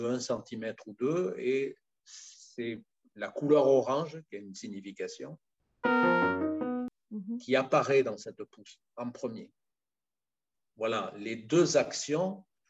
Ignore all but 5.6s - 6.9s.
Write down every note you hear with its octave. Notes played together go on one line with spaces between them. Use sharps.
B3 A#4
F3
F#2
D#4
B3